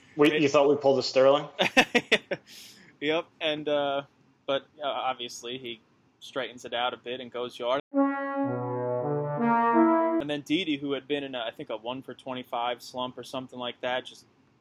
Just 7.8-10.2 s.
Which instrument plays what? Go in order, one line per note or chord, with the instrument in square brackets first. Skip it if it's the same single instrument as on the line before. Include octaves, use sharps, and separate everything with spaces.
[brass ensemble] C#4
B2
D3
A#3
E4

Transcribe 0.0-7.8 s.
Wait, it, you thought we pulled a Sterling? yep, and uh, but uh, obviously he straightens it out a bit and goes yard.